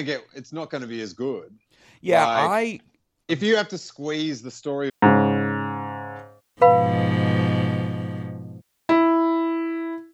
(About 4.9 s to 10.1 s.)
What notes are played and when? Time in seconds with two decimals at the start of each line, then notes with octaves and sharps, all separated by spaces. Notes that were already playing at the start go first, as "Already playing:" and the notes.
5.02 G#2 C#3
6.61 G#2 B2 F3 B4 F5 B5
8.89 E4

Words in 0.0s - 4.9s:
get it's not gonna be as good. Yeah, Like- if you have to squeeze the story